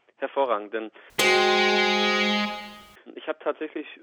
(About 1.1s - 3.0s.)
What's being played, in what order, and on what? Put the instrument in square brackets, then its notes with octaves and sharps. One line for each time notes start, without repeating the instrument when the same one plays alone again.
[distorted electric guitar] G#3 [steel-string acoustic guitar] F#4 C5 G5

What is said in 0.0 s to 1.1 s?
hervorragend. Denn